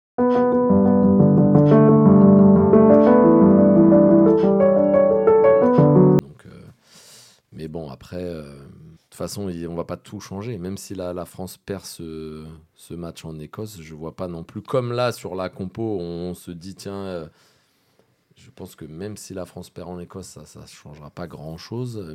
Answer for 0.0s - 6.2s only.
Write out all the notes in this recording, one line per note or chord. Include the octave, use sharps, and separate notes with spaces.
B3
B3
B3
G2
B3
G2
D3
D3
D3
A3
A3
G2
G2
G2
G2
A3
D4
B3
E3
G2
D4
E3
D4
E3
A4
G3
C#5
D4
C#5
A4
A4
C#5
B3
D3
F#3